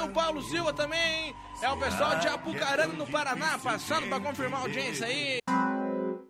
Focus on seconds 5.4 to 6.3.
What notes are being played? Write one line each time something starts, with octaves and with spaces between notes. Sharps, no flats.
F#3 G#3 C4 B4